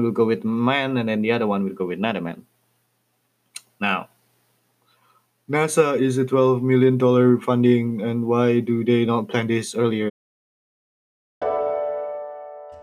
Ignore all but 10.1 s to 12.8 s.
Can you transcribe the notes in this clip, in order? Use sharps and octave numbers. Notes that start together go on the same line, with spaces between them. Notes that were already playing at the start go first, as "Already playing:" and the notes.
A4 B4 D5 E5 F#5 B5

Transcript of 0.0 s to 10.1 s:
will go with man, and then the other one will go with another man. Now, NASA is a twelve million dollar funding, and why do they not plan this earlier